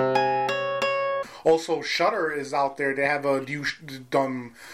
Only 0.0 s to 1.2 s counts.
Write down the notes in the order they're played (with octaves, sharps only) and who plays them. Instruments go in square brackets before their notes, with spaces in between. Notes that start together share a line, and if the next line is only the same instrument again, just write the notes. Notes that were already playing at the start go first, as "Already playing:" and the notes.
Already playing: [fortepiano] C3
[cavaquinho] G#5
C#5
C#5